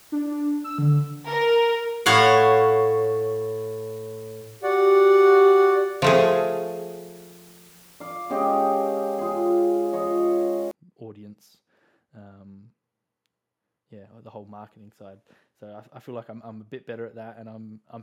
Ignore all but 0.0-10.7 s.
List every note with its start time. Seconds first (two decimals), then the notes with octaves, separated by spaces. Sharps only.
0.12 D4
0.64 E6
0.78 D3
1.28 A#4
2.06 A2 C#5 F5 F#5
4.63 F#4 G4 D5 F#5
6.02 F3 A3 G#4
8.00 F5 D6
8.30 G#3 C#4 G4 D#5
9.18 F4 G#4
9.93 F4 C#5 D#5